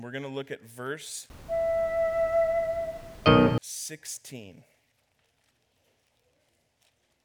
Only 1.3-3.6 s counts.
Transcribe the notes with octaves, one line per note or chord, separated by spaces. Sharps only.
E5
B1 D#3 A#4 D#5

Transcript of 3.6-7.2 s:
16.